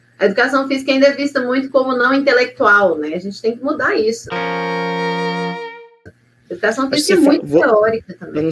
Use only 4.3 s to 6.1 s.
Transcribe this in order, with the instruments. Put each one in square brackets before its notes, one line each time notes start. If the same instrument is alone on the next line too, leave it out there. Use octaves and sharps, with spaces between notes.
[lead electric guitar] F3 C#4 [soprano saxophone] A#4